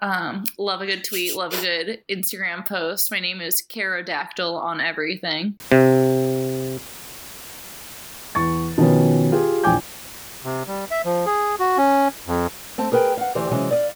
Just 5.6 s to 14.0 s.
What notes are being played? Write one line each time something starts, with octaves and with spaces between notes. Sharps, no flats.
C3
E2 C#6 A6
B2 D#3 F3 B3 C#4
F4 G4 G#4
A#1 E2 G5 G#5 D6 G6
C3
G3
E5
F3
G#4
F#4
C#4
F2
A3 C4 A5
G#4 A#4 B4 G5
F5 F#5
D2 E3 G4 C5 D5
C3 E3 F#3 G#3 C#4
D5 D#5 F5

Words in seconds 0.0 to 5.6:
Um, love a good tweet, love a good Instagram post. My name is Carodactyl on everything.